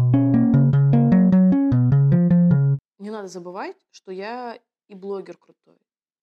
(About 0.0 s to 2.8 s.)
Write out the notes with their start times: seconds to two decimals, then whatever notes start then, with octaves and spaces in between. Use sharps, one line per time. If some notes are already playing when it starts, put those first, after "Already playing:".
Already playing: B2
0.14 C#4
0.34 A#3
0.54 C#3
0.73 C#3
0.93 A#3
1.12 F#3
1.32 F#3
1.52 C#4
1.72 B2
1.92 C#3
2.12 F3
2.30 F3
2.51 C#3